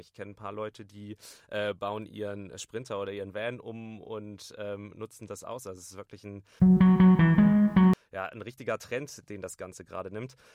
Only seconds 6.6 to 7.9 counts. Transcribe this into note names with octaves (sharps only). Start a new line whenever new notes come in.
F#3
F#3
F#3
E3
G#3
F#3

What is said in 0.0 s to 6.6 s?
Ich kenne ein paar Leute, die äh, bauen ihren Sprinter oder ihren Van um und ähm, nutzen das aus. Also es ist wirklich ein,